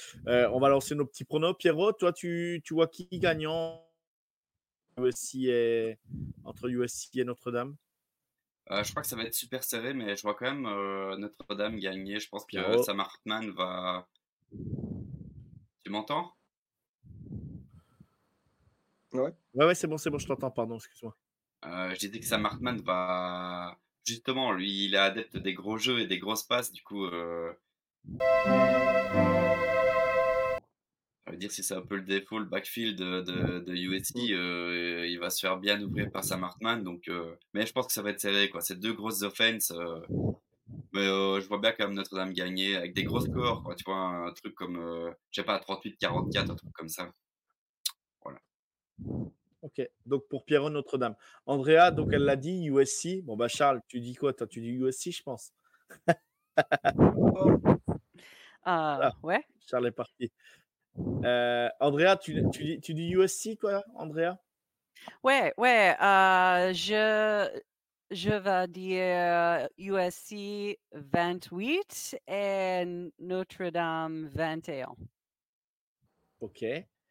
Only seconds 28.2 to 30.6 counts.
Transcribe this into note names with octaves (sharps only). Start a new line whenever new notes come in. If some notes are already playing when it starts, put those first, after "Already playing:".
Already playing: C5 E5
B2 G3 C4
G2 F3 B3 D4 C5 E5